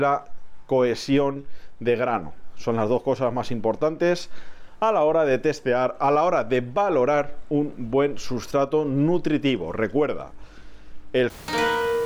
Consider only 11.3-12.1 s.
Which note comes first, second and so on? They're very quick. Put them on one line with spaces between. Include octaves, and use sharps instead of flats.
D#4 A#3 B4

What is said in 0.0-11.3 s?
la cohesión de grano. Son las dos cosas más importantes a la hora de testear, a la hora de valorar un buen sustrato nutritivo. Recuerda, el